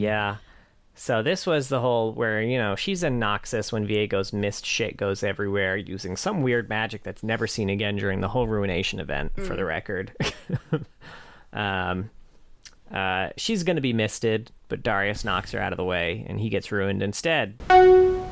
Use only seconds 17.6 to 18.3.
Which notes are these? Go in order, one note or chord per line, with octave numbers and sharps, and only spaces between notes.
F#4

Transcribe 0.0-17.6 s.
Yeah. So this was the whole where, you know, she's in Noxus when Viego's mist shit goes everywhere using some weird magic that's never seen again during the whole Ruination event, for the record. um, uh, she's going to be misted, but Darius knocks her out of the way and he gets ruined instead.